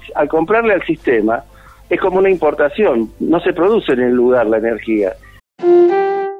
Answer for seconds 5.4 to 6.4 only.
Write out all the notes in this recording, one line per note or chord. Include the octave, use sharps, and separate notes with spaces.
F4
G4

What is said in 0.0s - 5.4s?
al comprarle al sistema es como una importación, no se produce en el lugar la energía.